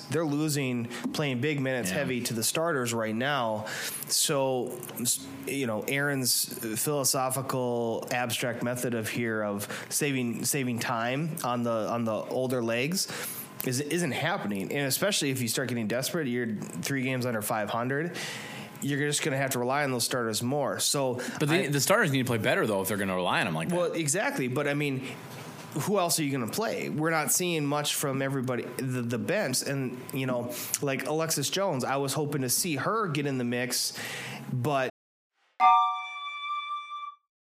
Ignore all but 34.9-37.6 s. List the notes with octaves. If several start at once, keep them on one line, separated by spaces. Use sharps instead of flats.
F#5 A#5 D6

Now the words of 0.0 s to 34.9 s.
They're losing, playing big minutes, Yeah. heavy to the starters right now. So, you know, Aaron's philosophical abstract method of here of saving saving time on the on the older legs is isn't happening, and especially if you start getting desperate, you're three games under 500. You're just going to have to rely on those starters more. So, But the, I- the starters need to play better though if they're going to rely on them like that. well, exactly. But I mean, who else are you going to play? We're not seeing much from everybody, the, the bench. And, you know, like Alexis Jones, I was hoping to see her get in the mix. But